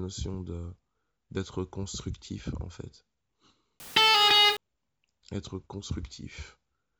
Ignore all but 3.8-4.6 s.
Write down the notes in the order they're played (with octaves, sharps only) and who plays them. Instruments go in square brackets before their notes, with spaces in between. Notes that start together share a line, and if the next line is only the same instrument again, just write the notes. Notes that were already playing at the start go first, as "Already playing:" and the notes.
[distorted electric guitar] A4
G#4
G#4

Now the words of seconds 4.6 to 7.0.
Être constructif